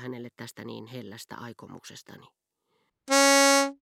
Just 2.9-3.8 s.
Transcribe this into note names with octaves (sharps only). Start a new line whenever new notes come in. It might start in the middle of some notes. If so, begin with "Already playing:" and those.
C#4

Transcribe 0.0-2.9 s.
hänelle tästä niin hellästä aikomuksestani.